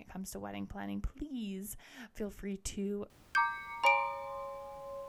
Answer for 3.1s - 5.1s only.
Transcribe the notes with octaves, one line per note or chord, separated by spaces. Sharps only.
A#5 D6 G6 C#7
C#5 G#5 A#5 C6 D7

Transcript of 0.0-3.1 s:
it comes to wedding planning, please feel free to